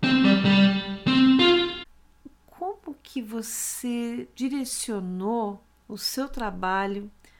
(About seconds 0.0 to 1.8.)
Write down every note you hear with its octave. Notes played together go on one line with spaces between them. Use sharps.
C4
G3
G3
C4
F4